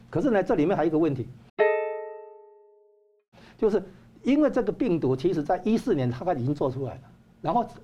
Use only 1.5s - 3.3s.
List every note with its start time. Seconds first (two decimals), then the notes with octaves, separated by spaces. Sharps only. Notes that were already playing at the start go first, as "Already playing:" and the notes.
1.59 G#4 A4 D#5